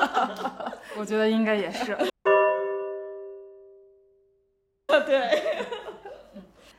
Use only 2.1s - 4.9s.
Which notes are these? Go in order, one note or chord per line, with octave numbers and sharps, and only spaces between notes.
G4 B4 C5 D#5 B5 D6